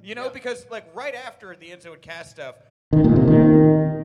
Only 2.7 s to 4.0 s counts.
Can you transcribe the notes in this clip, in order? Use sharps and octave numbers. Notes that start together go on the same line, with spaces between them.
D#3
A#2
C3
D#3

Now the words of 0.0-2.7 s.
You know, because like right after the Enzo and Cass stuff,